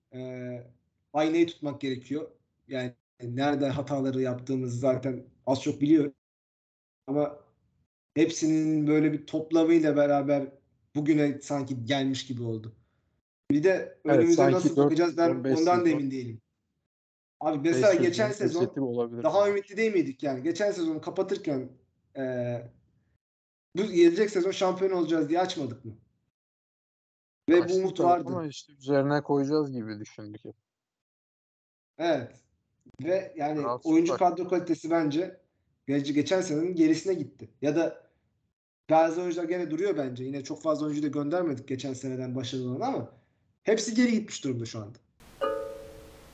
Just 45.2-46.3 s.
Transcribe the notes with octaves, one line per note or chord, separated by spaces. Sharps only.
D#4 A4 A#4 C5 C#5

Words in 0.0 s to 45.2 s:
e, aynayı tutmak gerekiyor. Yani nerede hataları yaptığımızı zaten az çok biliyoruz. Ama hepsinin böyle bir toplamıyla beraber bugüne sanki gelmiş gibi oldu. Bir de önümüze sanki nasıl bakacağız ben ondan da emin değilim. Abi mesela Beş geçen sezon olabilir. daha ümitli değil miydik yani? Geçen sezonu kapatırken e, bu gelecek sezon şampiyon olacağız diye açmadık mı? Ve bu umut vardı. Ama işte üzerine koyacağız gibi düşündük hep. Evet. Ve yani Rahat oyuncu süper. kadro kalitesi bence geç- geçen senenin gerisine gitti. Ya da bazı oyuncular gene duruyor bence. Yine çok fazla oyuncu da göndermedik geçen seneden başarılı olan ama hepsi geri gitmiş durumda şu anda.